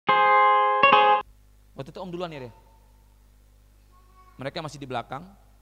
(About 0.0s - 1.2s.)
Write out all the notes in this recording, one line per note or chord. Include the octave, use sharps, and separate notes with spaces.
G#4 C5
C#5
G#4 C5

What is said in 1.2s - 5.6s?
waktu itu Om duluan ya deh. Mereka masih di belakang.